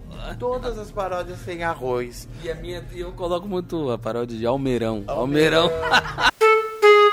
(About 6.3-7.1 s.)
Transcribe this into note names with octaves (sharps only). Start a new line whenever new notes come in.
A4
G#4